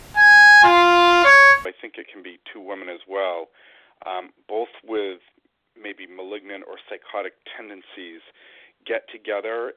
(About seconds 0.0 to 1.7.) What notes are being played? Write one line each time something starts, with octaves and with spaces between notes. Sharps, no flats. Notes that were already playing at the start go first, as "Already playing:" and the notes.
G#5
F4
C#5